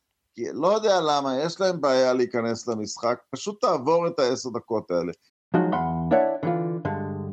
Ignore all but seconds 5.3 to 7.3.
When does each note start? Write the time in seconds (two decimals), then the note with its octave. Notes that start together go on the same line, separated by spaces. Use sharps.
5.54 F3 F#3 G#3 D#4 F#4
5.72 E2 F#5 B5 C6
6.11 D4 E4 C#5 D5 E5 F#5
6.43 D3 E3 F4
6.85 G2 D3 G#3